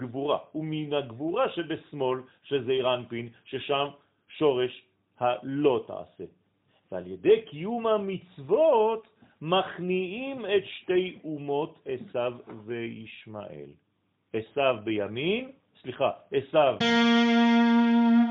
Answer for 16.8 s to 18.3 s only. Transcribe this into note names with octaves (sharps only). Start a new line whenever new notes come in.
A#3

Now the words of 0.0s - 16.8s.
גבורה, ומן הגבורה שבשמאל, שזה רנפין, ששם שורש הלא תעשה. ועל ידי קיום המצוות מכניעים את שתי אומות עשיו וישמעאל. עשיו בימין, סליחה, עשיו